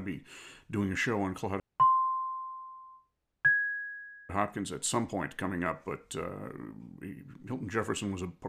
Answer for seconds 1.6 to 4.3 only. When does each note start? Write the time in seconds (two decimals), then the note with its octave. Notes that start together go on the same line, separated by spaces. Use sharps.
1.80 C6
3.45 G#6